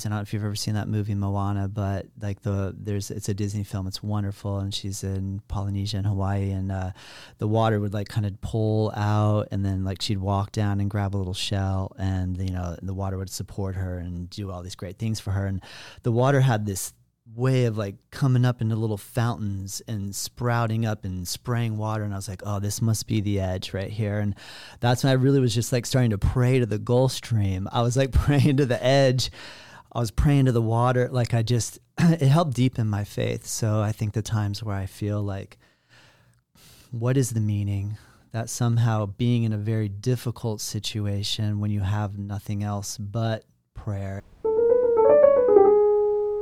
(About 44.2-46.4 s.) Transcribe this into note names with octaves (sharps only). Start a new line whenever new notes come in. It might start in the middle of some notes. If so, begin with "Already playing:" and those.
A4
A#4
B4
A#4
A4
C#5
D5
C#5
B4
G#4
G4
G#4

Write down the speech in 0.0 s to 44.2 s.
I don't know if you've ever seen that movie Moana, but like the there's it's a Disney film. It's wonderful, and she's in Polynesia and Hawaii, and uh, the water would like kind of pull out, and then like she'd walk down and grab a little shell, and you know the water would support her and do all these great things for her. And the water had this way of like coming up into little fountains and sprouting up and spraying water and I was like, "Oh, this must be the edge right here." And that's when I really was just like starting to pray to the Gulf Stream. I was like praying to the edge. I was praying to the water like I just it helped deepen my faith. So I think the times where I feel like what is the meaning? That somehow being in a very difficult situation when you have nothing else but prayer.